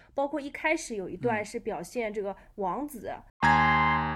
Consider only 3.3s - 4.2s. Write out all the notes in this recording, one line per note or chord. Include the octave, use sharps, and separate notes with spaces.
D#2 G#5 A#5 C6 G#6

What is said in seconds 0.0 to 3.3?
包括一开始有一段是表现这个王子